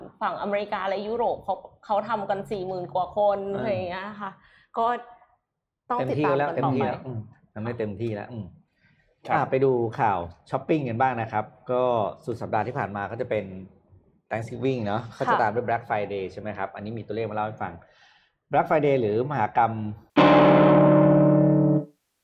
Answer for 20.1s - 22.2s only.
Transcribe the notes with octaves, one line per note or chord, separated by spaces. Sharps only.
D3 F#3 D4 D#4 C5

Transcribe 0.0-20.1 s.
ฝั่งอเมริกาและยุโรปเขาเขาทำกัน40,000กว่าคนเออออะไรอย่างเงี้ยค่ะ ก็ต้องเต็มติดที่ตามแล้วกันเต็มต่อที่ไปแล้วอืมทำได้เต็มที่แล้วอืมครับอะไปดูข่าวช้อปปิ้งกันบ้างนะครับ ก็สุดสัปดาห์ที่ผ่านมาก็จะเป็น Thanksgiving เนาะเขาจะตามด้วย Black Friday ใช่ไหมครับ อันนี้มีตัวเลขมาเล่าให้ฟัง Black Friday หรือมหากรรม